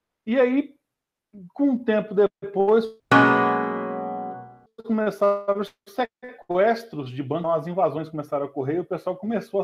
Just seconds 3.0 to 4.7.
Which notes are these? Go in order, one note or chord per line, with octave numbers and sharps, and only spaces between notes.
B2 F#3 G#3 A#3 B3 C#4